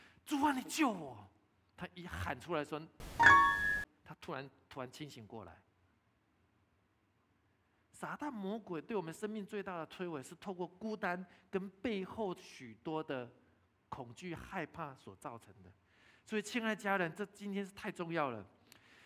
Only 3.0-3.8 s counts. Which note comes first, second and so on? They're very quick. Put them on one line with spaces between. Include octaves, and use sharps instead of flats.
A#5 A6 G#6 C#6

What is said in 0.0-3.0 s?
：“主啊，你救我！”他一喊出来说，